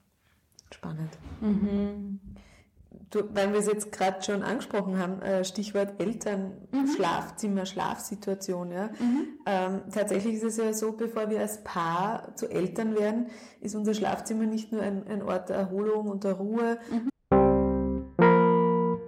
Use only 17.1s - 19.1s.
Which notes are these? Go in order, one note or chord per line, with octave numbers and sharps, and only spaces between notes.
C#2 G3 C4
F3 A#3 A#4 B5